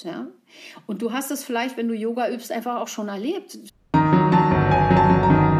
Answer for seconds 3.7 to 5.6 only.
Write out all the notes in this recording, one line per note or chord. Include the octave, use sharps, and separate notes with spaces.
D#3 A#5
F#3
F#3 A5
G1
G1 G#5
F#3
A5
F#3
A#5
D#3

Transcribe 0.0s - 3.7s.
Ja? Und du hast es vielleicht, wenn du Yoga übst, einfach auch schon erlebt.